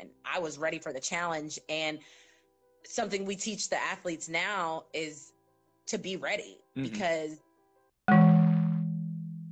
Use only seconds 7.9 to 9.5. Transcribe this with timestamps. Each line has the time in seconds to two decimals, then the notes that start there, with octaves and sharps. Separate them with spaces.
8.08 E3 G#3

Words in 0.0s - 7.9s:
And I was ready for the challenge. And something we teach the athletes now is to be ready Mhm. because